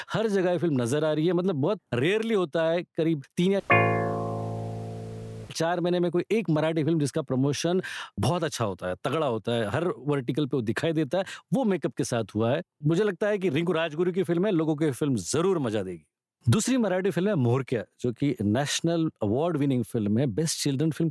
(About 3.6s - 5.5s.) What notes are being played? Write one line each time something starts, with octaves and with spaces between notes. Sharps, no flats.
A1 F4 C#5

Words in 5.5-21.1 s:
चार महीने में कोई एक मराठी फ़िल्म जिसका प्रमोशन बहुत अच्छा होता है, तगड़ा होता है। हर वर्टिकल पे वो दिखाई देता है। वो मेकअप के साथ हुआ है। मुझे लगता है कि रिंकू राजगुरु की फ़िल्म है। लोगों की फ़िल्म ज़रूर मज़ा देगी। दूसरी मराठी फ़िल्म है मोहरक्या जो कि नेशनल अवार्ड विनिंग फ़िल्म है। बेस्ट चिल्ड्रन फ़िल्म